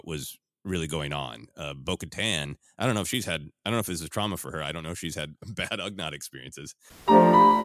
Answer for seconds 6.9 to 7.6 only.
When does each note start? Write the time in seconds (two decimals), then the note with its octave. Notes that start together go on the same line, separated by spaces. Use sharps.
7.08 F3 A3 D4 G4 A#5
7.33 B5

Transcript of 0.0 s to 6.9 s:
what was really going on. Uh, Bo Katan, I don't know if she's had, I don't know if this is trauma for her. I don't know if she's had bad Ugnaught experiences,